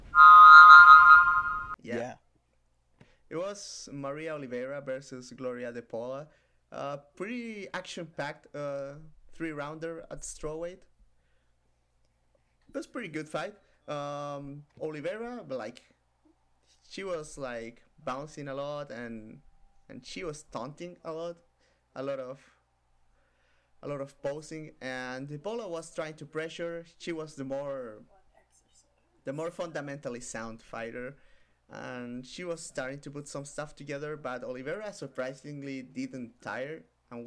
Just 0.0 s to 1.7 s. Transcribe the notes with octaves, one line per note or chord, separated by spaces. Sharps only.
C6 D#6 F6